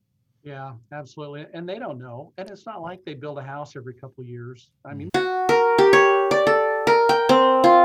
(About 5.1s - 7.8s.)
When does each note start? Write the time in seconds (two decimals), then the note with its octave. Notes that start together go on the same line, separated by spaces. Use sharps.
5.14 F#4
5.49 A#4
5.78 G4
5.93 C#5
6.31 D5
6.47 A4
6.87 A#4
7.09 G5
7.29 C4
7.64 F4